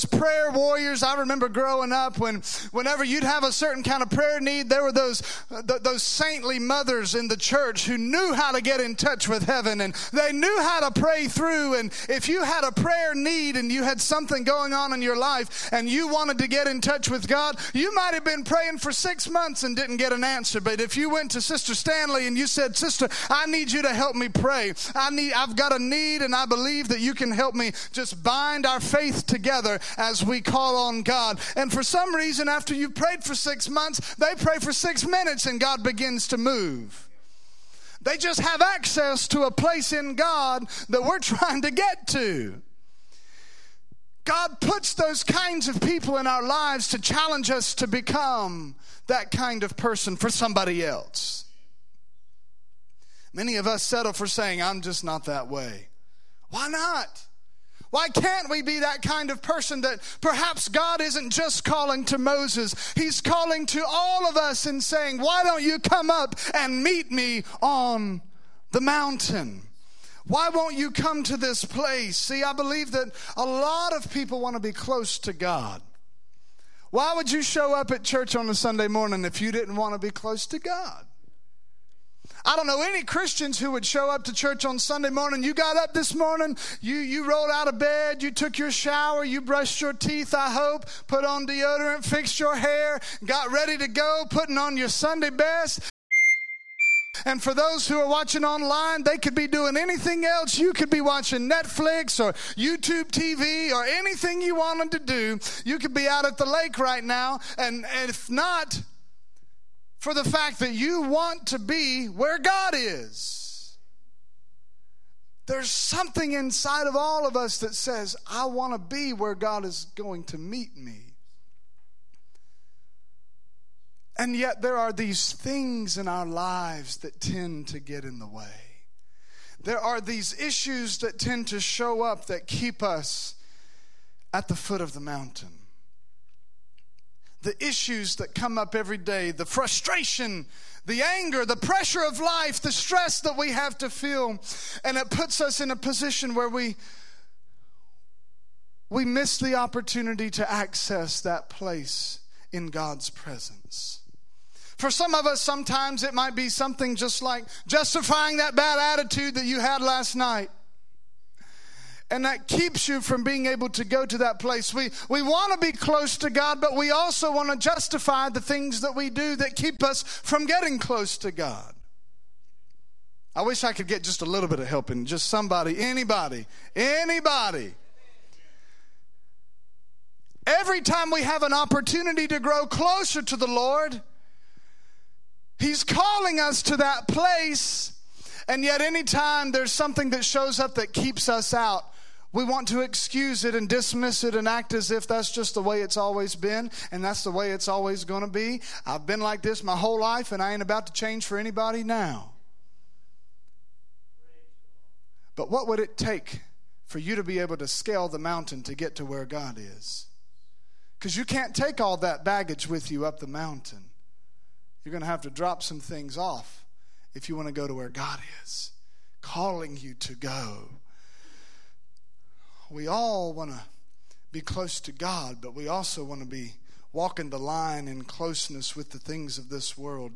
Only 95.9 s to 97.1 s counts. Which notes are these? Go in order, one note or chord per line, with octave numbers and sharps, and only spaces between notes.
C7
D7